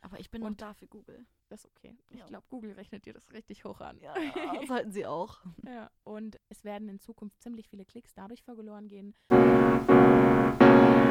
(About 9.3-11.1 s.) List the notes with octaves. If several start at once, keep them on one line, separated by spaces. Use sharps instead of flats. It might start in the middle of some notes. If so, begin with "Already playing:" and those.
Already playing: C#2 B2 A#3 C#4 F#4
C#2 B2 A#3 C#4 F#4
C#2 B2 A#3 C#4 F#4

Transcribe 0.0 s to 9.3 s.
Aber ich bin noch Und- da für Google. Das ist okay. Ich Ja. glaube, Google rechnet dir das richtig hoch an. Ja, sollten sie auch. Ja, und es werden in Zukunft ziemlich viele Klicks dadurch verloren gehen,